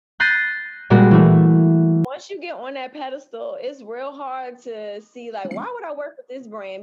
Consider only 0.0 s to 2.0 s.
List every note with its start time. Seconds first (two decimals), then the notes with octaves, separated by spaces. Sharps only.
0.20 F#6 G6 A6 A#6 C7 D#7
0.90 A#2 G3 G#3 F#4
1.11 E3 A3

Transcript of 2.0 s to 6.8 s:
once you get on that pedestal, it's real hard to see like why would I work with this brand?